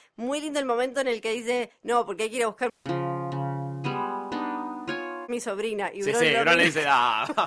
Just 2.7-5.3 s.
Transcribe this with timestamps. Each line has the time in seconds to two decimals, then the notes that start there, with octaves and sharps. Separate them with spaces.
2.86 C#3 F3
3.32 C#3
3.84 G3 G#3 B3 G#4
4.32 B3 D4 D#4
4.87 F4 C#5 G#5